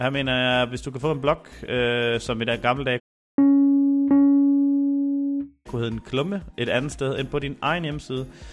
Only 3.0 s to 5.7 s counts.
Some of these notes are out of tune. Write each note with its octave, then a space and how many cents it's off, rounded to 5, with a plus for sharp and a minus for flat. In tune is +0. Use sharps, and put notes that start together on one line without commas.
C#4 +10
C#4 +20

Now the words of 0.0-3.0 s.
Her mener jeg, hvis du kan få en blog, øh, som i den gamle dag